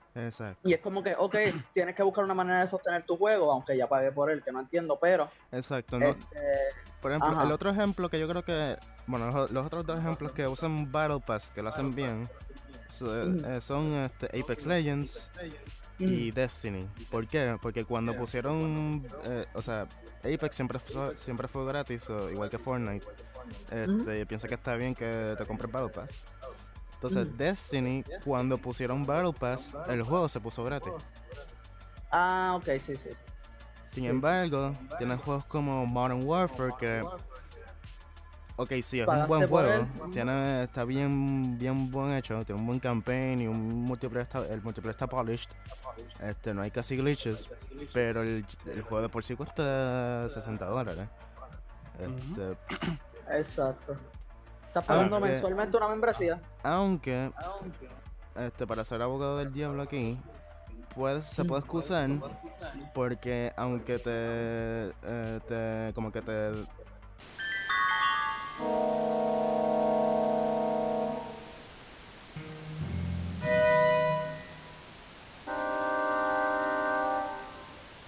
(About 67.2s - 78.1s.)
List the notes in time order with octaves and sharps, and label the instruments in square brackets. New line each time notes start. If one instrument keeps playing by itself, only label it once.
[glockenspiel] G6 A6 G7
B6
C#6 D#6 F#6 G#6 A#6 B6
A5 C#6 F#6 A#6 C7 G7
D6 B6 F7 G7
[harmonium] D#3 A3 B3 D#4
[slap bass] D#3
F2 C3 G3
[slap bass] D#3 F#3 C4 [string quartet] B4 D#5 B5
[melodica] C4 D4 D#4 G4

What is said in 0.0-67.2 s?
Exacto. Y es como que, ok, tienes que buscar una manera de sostener tu juego, aunque ya pagué por él, que no entiendo, pero... Exacto. No, este, por ejemplo, ajá. el otro ejemplo que yo creo que. Bueno, los, los otros dos ejemplos que usan Battle Pass, que lo hacen bien, so- Ujú. eh, son este, Apex Legends y Destiny. ¿Por qué? Porque cuando pusieron, eh, o sea, Apex siempre fue, siempre fue gratis, igual que Fortnite. Este, Pienso que está bien que te compres Battle Pass. Entonces, Destiny, cuando pusieron Battle Pass, el juego se puso gratis. Ah, ok, sí, sí. Sin embargo, tienes juegos como Modern Warfare que Ok, sí, es un buen juego. Tiene, está bien, bien buen hecho. Tiene un buen campaign y un multiplayer está, el multiplayer está polished. Este, no hay casi glitches. Pero el, el juego de por sí cuesta 60 dólares. Este, Exacto. Estás pagando mensualmente una membresía. Aunque, este, para ser abogado del diablo aquí, pues, se puede excusar porque aunque te, eh, te como que te